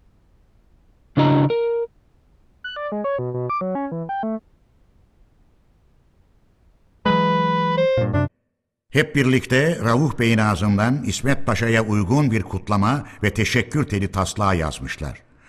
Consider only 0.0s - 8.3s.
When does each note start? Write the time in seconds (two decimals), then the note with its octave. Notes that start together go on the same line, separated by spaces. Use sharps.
1.17 C#3 D4 E4 F#4 D#5 A#5
1.50 A#4
2.64 F#6
2.76 D5
2.92 G#3
3.04 C#5
3.19 B2
3.34 B2
3.50 D6
3.61 F#3
3.75 C#4
3.92 E3
4.09 G5
4.23 A3
7.06 E3 F#3 G#3 B4
7.77 C5
7.97 G2 A#2
8.13 F#2 C3 D4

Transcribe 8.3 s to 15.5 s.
Hep birlikte Rauf Bey'in ağzından İsmet Paşa'ya uygun bir kutlama ve teşekkür teli taslağı yazmışlar.